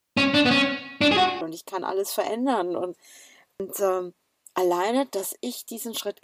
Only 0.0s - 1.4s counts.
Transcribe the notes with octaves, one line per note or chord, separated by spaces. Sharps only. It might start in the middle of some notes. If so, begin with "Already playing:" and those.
C#4
D4
B3
C#4
D4
G#4
F#4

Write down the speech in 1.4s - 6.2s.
und ich kann alles verändern und, und ähm, alleine, dass ich diesen Schritt